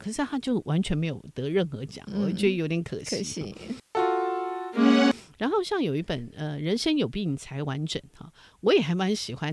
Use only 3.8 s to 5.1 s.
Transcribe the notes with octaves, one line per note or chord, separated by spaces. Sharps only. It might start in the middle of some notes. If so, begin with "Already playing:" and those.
F4 F#4 A4
G#3 A#3 C#4 F#5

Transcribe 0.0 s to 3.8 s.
可是他就完全没有得任何奖，嗯，我觉得有点可惜。可惜。